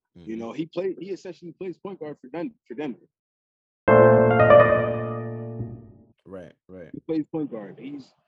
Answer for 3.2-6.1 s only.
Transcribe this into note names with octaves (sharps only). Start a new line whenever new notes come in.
A#2 A3 D4 C5
F5
D#5
D5
D#5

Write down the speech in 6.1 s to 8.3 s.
Right right He plays point guard. He's